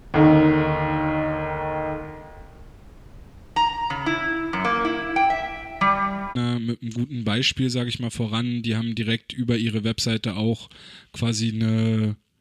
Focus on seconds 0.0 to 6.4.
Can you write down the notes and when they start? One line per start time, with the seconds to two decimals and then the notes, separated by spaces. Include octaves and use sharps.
0.14 D#2 D3 D#3
3.56 A#5
3.90 C#3
4.06 E4
4.53 F#2
4.64 A#3
4.85 E4
5.16 G5
5.30 E5
5.81 G3